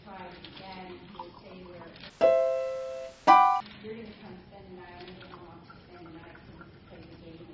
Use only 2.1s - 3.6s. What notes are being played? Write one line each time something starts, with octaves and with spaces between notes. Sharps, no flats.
C5 E5
F#5 G5 B5 D6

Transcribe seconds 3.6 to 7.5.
you're going to come spend the night. I'm going to want to spend the night we can play the game